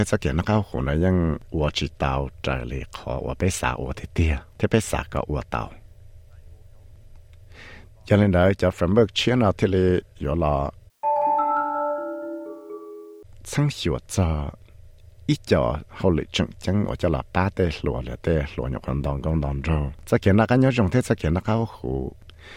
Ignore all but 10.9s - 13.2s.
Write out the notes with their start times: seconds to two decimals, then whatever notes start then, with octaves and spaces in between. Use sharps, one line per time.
11.03 D5 A5
11.16 G#5
11.22 A5
11.27 D4
11.39 E6
11.51 D4
11.57 F6
11.75 D5
11.98 E4
12.22 E4
12.46 G#4
12.70 G#4